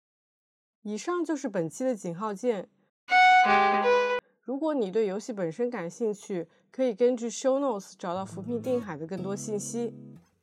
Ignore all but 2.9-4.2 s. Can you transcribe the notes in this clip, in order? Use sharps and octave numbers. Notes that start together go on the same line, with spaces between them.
F#5
G#3 G4
B4